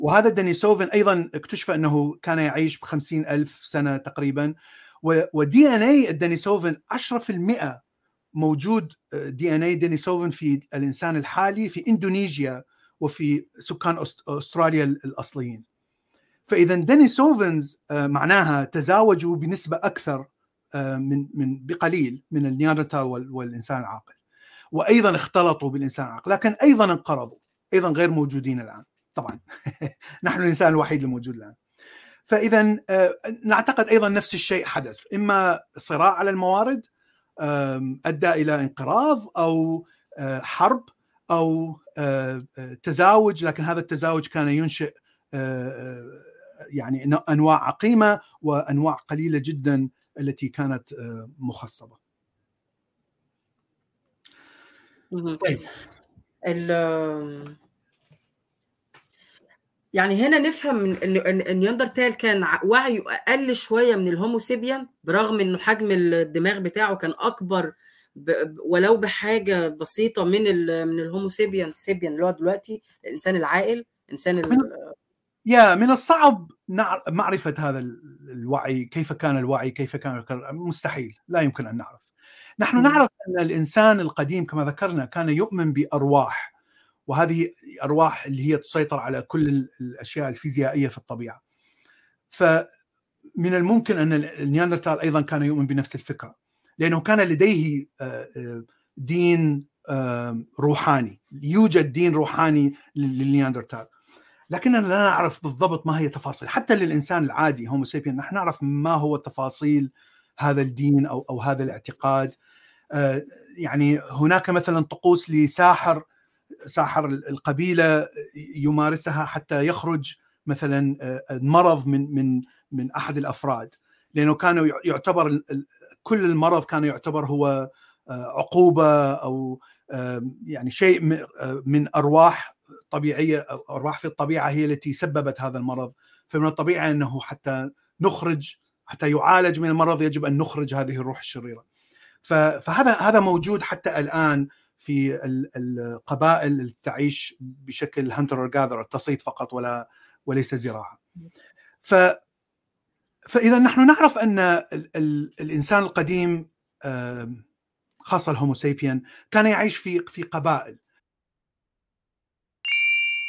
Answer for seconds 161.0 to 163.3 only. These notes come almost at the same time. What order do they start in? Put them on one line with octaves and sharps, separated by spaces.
F7 C#7 D7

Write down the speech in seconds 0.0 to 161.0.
وهذا ال Denisovan أيضا اكتشف أنه كان يعيش ب ألف سنة تقريبا. و DNA ال Denisovan 10% موجود DNA Denisovan في الإنسان الحالي في اندونيسيا وفي سكان أستراليا الأصليين. فاذا Denisovans آه، معناها تزاوجوا بنسبة أكثر آه، من من بقليل من النياندرتال والإنسان العاقل. وأيضا اختلطوا بالإنسان العاقل لكن أيضا انقرضوا أيضا غير موجودين الآن. طبعا نحن الإنسان الوحيد الموجود الآن. فاذا آه، نعتقد أيضا نفس الشيء حدث. إما صراع على الموارد أدى إلى انقراض أو آه، حرب أو آه، تزاوج لكن هذا التزاوج كان ينشئ يعني أنواع عقيمة وأنواع قليلة جدا التي كانت مخصبة. طيب. يعني هنا نفهم إن النياندرتال كان وعيه أقل شوية من الهوموسيبيان برغم إنه حجم الدماغ بتاعه كان أكبر ولو بحاجة بسيطة من من الهوموسيبيان سيبيان اللي هو دلوقتي الإنسان العاقل إنسان ال... يا من الصعب معرفة هذا الوعي كيف كان الوعي كيف كان مستحيل لا يمكن أن نعرف. نحن نعرف أن الإنسان القديم كما ذكرنا كان يؤمن بأرواح وهذه أرواح اللي هي تسيطر على كل الأشياء الفيزيائية في الطبيعة. فمن الممكن أن النياندرتال أيضا كان يؤمن بنفس الفكرة لأنه كان لديه آه، آه، دين روحاني يوجد دين روحاني للنياندرتال. لكننا لا نعرف بالضبط ما هي تفاصيل حتى للإنسان العادي هومو سيبين نحن نعرف ما هو تفاصيل هذا الدين أو أو هذا الاعتقاد. يعني هناك مثلا طقوس لساحر ساحر القبيلة يمارسها حتى يخرج مثلا المرض آه، من من من أحد الأفراد. لأنه كانوا يعتبر كل المرض كان يعتبر هو آه، عقوبة أو يعني شيء آه، من أرواح طبيعية أرواح في الطبيعة هي التي سببت هذا المرض. فمن الطبيعي أنه حتى نخرج حتى يعالج من المرض يجب أن نخرج هذه الروح الشريرة. فهذا هذا موجود حتى الآن في القبائل اللي تعيش بشكل هانتر جاذر تصيد فقط ولا وليس زراعة. ف فإذا نحن نعرف أن ال ال الإنسان القديم خاصة الهوموسيبيان كان يعيش في في قبائل